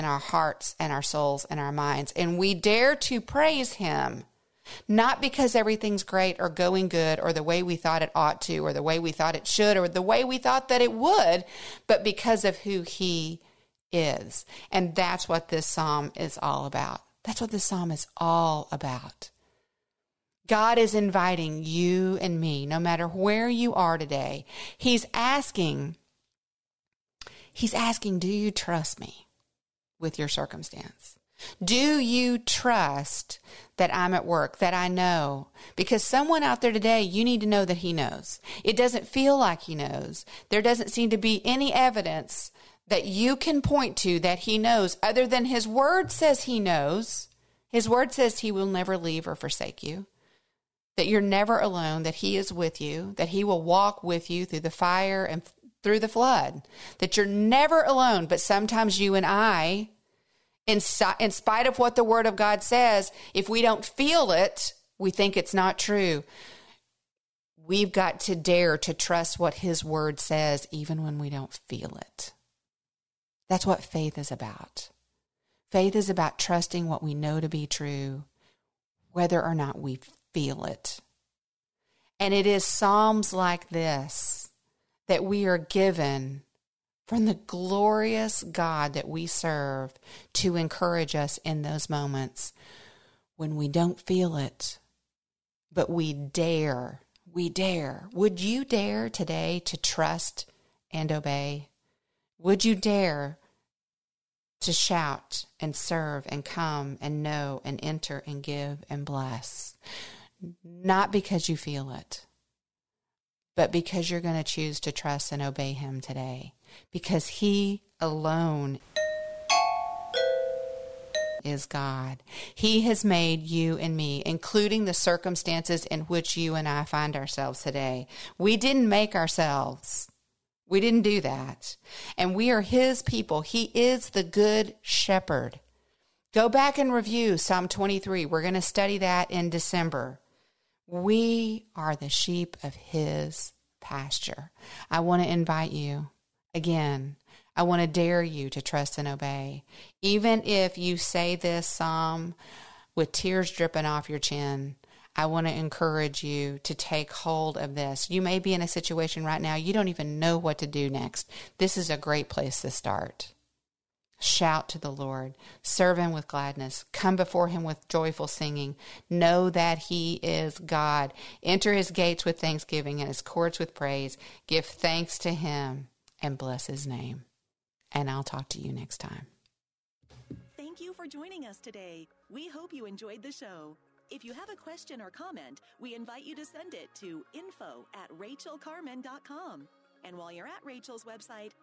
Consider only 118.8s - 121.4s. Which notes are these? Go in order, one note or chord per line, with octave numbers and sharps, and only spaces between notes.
D#5
F5 F#5 G#5 A5 C#6
B4 C5 E5
D#5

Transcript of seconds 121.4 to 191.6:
is God. He has made you and me, including the circumstances in which you and I find ourselves today. We didn't make ourselves. We didn't do that. And we are his people. He is the good shepherd. Go back and review Psalm 23. We're going to study that in December. We are the sheep of his pasture. I want to invite you again. I want to dare you to trust and obey. Even if you say this psalm with tears dripping off your chin, I want to encourage you to take hold of this. You may be in a situation right now, you don't even know what to do next. This is a great place to start. Shout to the Lord, serve Him with gladness, come before Him with joyful singing. Know that He is God. Enter His gates with thanksgiving and His courts with praise. Give thanks to Him and bless His name. And I'll talk to you next time. Thank you for joining us today. We hope you enjoyed the show. If you have a question or comment, we invite you to send it to info at rachaelcarman.com. And while you're at Rachel's website,